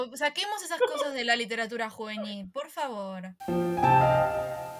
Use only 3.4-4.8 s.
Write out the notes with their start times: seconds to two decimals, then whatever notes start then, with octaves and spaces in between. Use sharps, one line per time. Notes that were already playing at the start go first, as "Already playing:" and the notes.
Already playing: G5
3.48 F3
3.77 G#5
3.83 C3 G5 A5
4.00 D#5 F5
4.14 D#5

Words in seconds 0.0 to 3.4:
mucho. Saquemos esas cosas de la literatura juvenil, por favor.